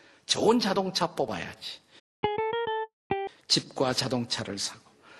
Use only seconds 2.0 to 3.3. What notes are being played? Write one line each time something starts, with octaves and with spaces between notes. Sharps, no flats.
G#4
A4
A#4
A4
G4